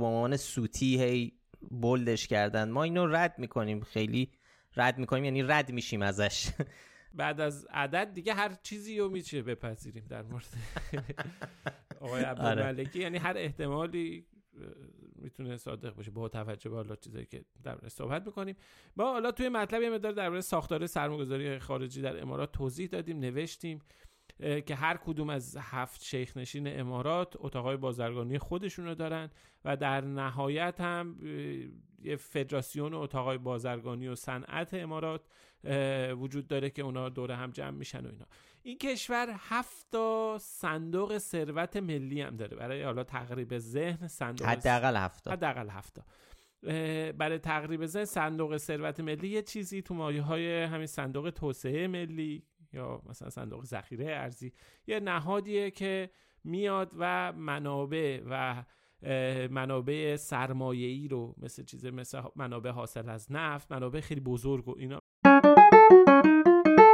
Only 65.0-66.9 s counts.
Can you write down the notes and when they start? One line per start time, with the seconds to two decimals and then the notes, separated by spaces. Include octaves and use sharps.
65.25 C#4
65.44 D4
65.57 G#4
65.72 A4
65.90 F#4
66.07 C#4
66.24 D#4
66.45 F4
66.65 D#4
66.78 A4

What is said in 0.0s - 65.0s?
به عنوان سوتی هی بولدش کردن. ما اینو رد می‌کنیم خیلی رد می‌کنیم یعنی رد میشیم ازش. بعد از عدد دیگه هر چیزی رو میشه بپذیریم در مورد آقای عبدالملکی. آره. یعنی هر احتمالی می‌تونه صادق باشه با توجه به حالا چیزایی که در صحبت می‌کنیم. با حالا توی مطلب یه مقدار درباره ساختار سرمایه‌گذاری خارجی در امارات توضیح دادیم نوشتیم. که هر کدوم از هفت شیخ نشین امارات اتاقای بازرگانی خودشونو دارن و در نهایت هم یه فدراسیون اتاقای بازرگانی و صنعت امارات وجود داره که اونا دور هم جمع میشن و اینا. این کشور هفت تا صندوق ثروت ملی هم داره. برای حالا تقریب ذهن صندوق حداقل هفت حداقل هفت برای تقریب ذهن صندوق ثروت ملی یه چیزی تو مایه های همین صندوق توسعه ملی یا مثلا صندوق ذخیره ارزی. یه نهادیه که میاد و منابع و منابع سرمایه‌ای رو مثل چیز مثل منابع حاصل از نفت منابع خیلی بزرگ و اینا